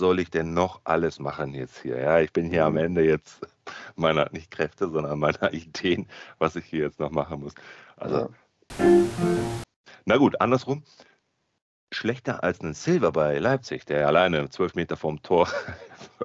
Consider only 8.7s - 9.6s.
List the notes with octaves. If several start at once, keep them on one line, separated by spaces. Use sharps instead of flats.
G3 D4 F4
A#2
F3 A3
A#2